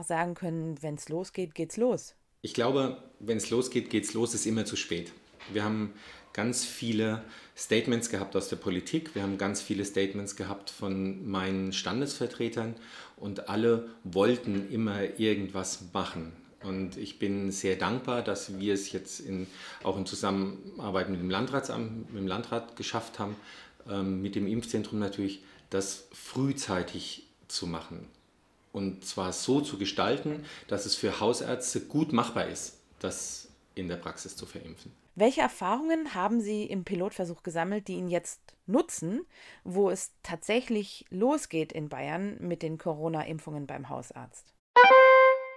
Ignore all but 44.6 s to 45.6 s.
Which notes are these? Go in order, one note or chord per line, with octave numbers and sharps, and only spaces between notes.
B4
G5
C5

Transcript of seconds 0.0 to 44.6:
sagen können, wenn es losgeht, geht's los. Ich glaube, wenn es losgeht, geht's los, ist immer zu spät. Wir haben ganz viele Statements gehabt aus der Politik, wir haben ganz viele Statements gehabt von meinen Standesvertretern und alle wollten immer irgendwas machen. Und ich bin sehr dankbar, dass wir es jetzt in, auch in Zusammenarbeit mit dem Landratsamt, mit dem Landrat geschafft haben, mit dem Impfzentrum natürlich, das frühzeitig zu machen. Und zwar so zu gestalten, dass es für Hausärzte gut machbar ist, das in der Praxis zu verimpfen. Welche Erfahrungen haben Sie im Pilotversuch gesammelt, die Ihnen jetzt nutzen, wo es tatsächlich losgeht in Bayern mit den Corona-Impfungen beim Hausarzt?